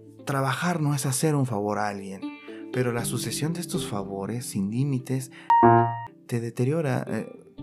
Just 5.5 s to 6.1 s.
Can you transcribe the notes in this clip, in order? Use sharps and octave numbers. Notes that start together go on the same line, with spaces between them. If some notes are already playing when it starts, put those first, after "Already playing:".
Already playing: A#5
A#2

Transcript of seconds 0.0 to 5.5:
trabajar no es hacer un favor a alguien, pero la sucesión de estos favores sin límites